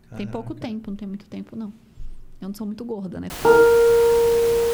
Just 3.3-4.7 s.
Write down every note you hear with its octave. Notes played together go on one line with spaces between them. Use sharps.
A#4